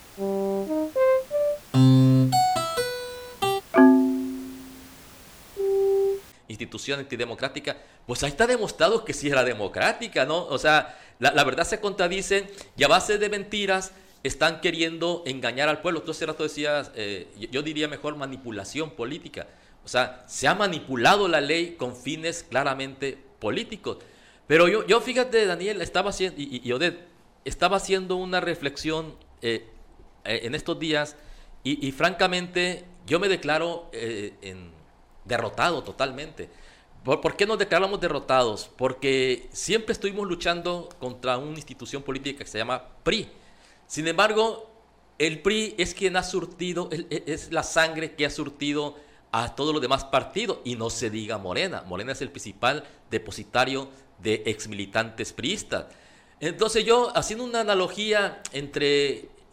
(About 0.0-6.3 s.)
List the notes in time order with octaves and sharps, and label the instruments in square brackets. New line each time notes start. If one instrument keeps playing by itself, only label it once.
[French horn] G3
D#4
C5
D5
[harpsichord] C3
F#5
E4
B4
G4
[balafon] C4 F#4 E5
[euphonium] G4